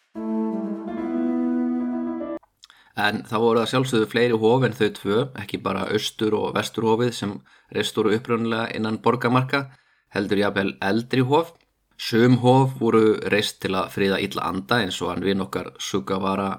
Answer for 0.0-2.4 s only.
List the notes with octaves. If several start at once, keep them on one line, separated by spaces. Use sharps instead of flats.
A3 E4
G3
G#3
A3
A#3 F4
B3 E4
E4
E4
E4
D4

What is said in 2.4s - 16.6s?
en þá voru það sjálfsögðu fleiri hof en þau tvö, ekki bara austur og vesturhofið sem reistúru uppröndilega innan borgamarka, heldur jáfnvel eldri hof Sum hof voru reist til að friða illa anda eins og hann vinn okkar Sugawara